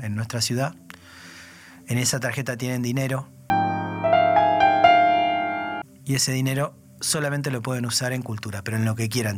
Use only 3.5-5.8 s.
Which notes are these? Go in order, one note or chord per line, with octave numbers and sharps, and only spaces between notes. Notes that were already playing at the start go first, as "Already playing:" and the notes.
Already playing: G#2 F3 A3 C4 D#4 G5
E5
F5
G#5
G5
F5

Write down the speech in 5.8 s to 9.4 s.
y ese dinero solamente lo pueden usar en cultura, pero en lo que quieran.